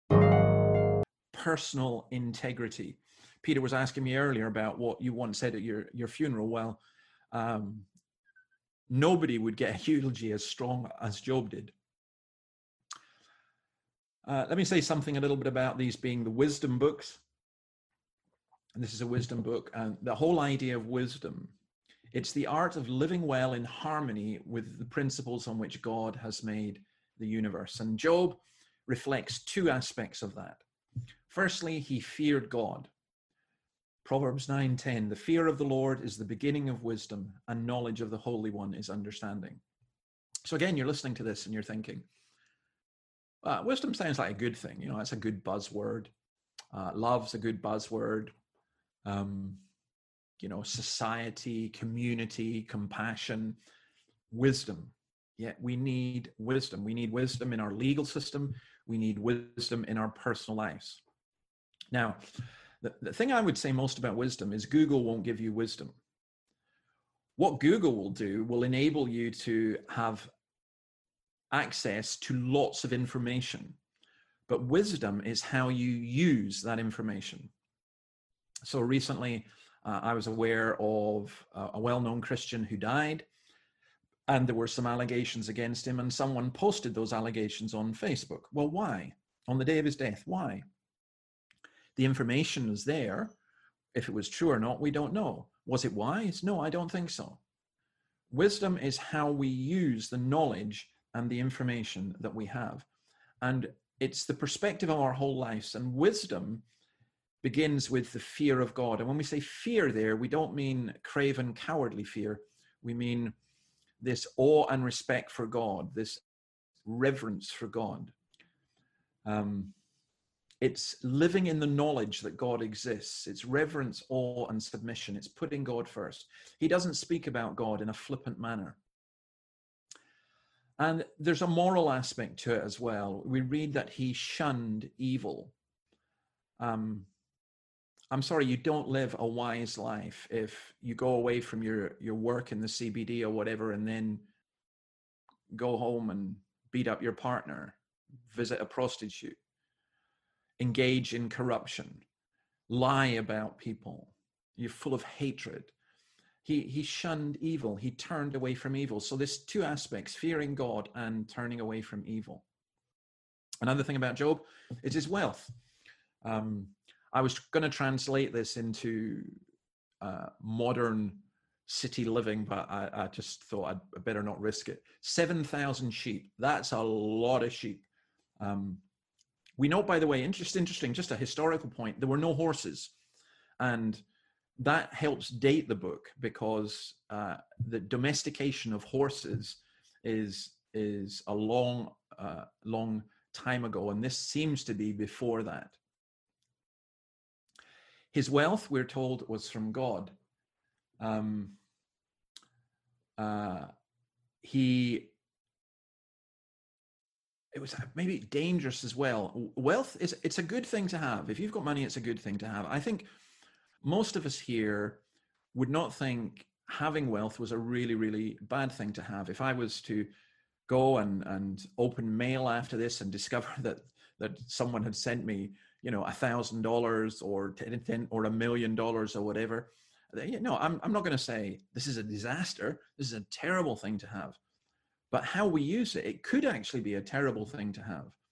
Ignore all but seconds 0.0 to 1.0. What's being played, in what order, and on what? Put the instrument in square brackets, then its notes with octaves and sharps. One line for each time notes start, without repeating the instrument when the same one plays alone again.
[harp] G#1 G#2 F#3 D#5
F5
F#5
F5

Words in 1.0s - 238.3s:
personal integrity. Peter was asking me earlier about what you once said at your, your funeral. Well, um, nobody would get a eulogy as strong as Job did. Uh, let me say something a little bit about these being the wisdom books. And this is a wisdom book. And the whole idea of wisdom, it's the art of living well in harmony with the principles on which God has made the universe. And Job reflects two aspects of that. Firstly, he feared God. Proverbs 9:10 The fear of the Lord is the beginning of wisdom and knowledge of the Holy One is understanding. So again you're listening to this and you're thinking uh, wisdom sounds like a good thing, you know, it's a good buzzword. Uh, love's a good buzzword. Um, you know, society, community, compassion, wisdom. Yeah, we need wisdom. We need wisdom in our legal system. We need wisdom in our personal lives. Now, the, the thing I would say most about wisdom is Google won't give you wisdom. What Google will do will enable you to have access to lots of information. But wisdom is how you use that information. So recently, uh, I was aware of uh, a well known Christian who died, and there were some allegations against him, and someone posted those allegations on Facebook. Well, why? On the day of his death, why? The information is there. If it was true or not, we don't know. Was it wise? No, I don't think so. Wisdom is how we use the knowledge and the information that we have. And it's the perspective of our whole lives. And wisdom begins with the fear of God. And when we say fear there, we don't mean craven, cowardly fear. We mean this awe and respect for God, this reverence for God. Um, it's living in the knowledge that God exists. It's reverence, awe, and submission. It's putting God first. He doesn't speak about God in a flippant manner. And there's a moral aspect to it as well. We read that he shunned evil. Um, I'm sorry, you don't live a wise life if you go away from your, your work in the CBD or whatever and then go home and beat up your partner, visit a prostitute, engage in corruption, lie about people. You're full of hatred. He, he shunned evil. He turned away from evil. So there's two aspects, fearing God and turning away from evil. Another thing about Job is his wealth. Um, I was going to translate this into uh, modern city living, but I, I just thought I'd better not risk it. 7,000 sheep. That's a lot of sheep. Um, we know, by the way, interest, interesting, just a historical point, there were no horses. And that helps date the book because uh, the domestication of horses is is a long, uh, long time ago, and this seems to be before that. His wealth, we're told, was from God. Um, uh, he it was uh, maybe dangerous as well. Wealth is it's a good thing to have. If you've got money, it's a good thing to have. I think most of us here would not think having wealth was a really, really bad thing to have. If I was to go and, and open mail after this and discover that that someone had sent me you know a thousand dollars or ten or a million dollars or whatever no i'm, I'm not going to say this is a disaster this is a terrible thing to have but how we use it it could actually be a terrible thing to have.